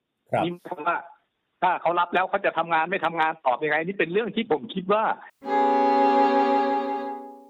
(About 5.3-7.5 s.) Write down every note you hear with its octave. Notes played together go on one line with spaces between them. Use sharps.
B3 C#4 G4 G#4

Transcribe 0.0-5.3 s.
ครับนี่หมายความว่าถ้าเขารับแล้วเขาจะทำงานไม่ทำงานตอบยังไง นี่เป็นเรื่องที่ผมคิดว่า